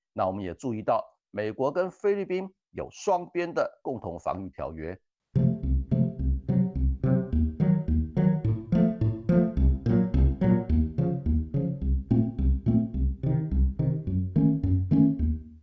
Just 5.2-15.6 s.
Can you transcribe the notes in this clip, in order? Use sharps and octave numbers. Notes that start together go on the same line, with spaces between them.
C3 F3 A3
C2
C3 F3 A3
C2
C3 F#3
C2
C3 F#3
D#2
D#3 F#3
D#2
D#3 F#3
A2
F3 A3
A2
F3 A3
C2
A#2 F#3
C2
A#2 F#3
D#2
C#3 F3
D#2
C#3 F3
C2
A#2 A3 C4
C2
A#2 A3 C4
C2
C3 D#3
C2
C3 D#3
F#2
D#3 A3 C#4
F#2
D#3 A3 C#4
D#2